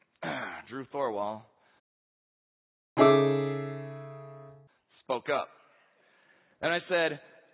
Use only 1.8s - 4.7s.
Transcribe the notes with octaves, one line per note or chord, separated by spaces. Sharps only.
C#3 D#4 G#4 A4 E5 D6